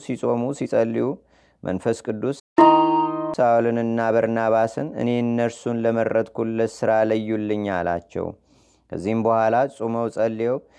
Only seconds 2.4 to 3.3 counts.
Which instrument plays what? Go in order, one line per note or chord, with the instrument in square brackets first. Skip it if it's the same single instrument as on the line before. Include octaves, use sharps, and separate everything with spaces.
[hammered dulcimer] D#3 D#5 C6 [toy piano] E4 [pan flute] A#5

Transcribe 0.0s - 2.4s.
ሲጾሙ፣ ሲጸልዩ መንፈስ ቅዱስ